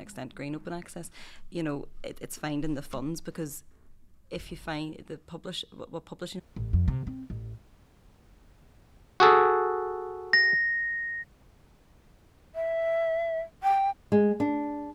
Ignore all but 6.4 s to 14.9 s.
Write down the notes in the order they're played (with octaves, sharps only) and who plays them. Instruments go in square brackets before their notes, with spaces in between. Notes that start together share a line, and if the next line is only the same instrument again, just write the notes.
[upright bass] A1
F2
C3
C4
A1
[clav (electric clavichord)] F#4 G#4 A4
[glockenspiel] A#6
[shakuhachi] E5
G5
[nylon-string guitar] G#3
D4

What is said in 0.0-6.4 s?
extent green open access, you know, it, it's finding the funds because if you find the publish what, what publishing